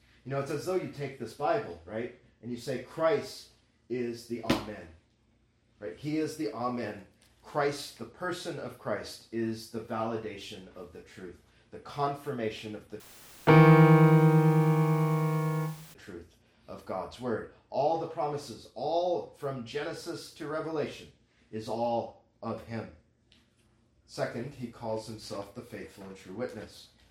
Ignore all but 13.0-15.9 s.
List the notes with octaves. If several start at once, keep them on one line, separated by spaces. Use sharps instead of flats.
D#3 E3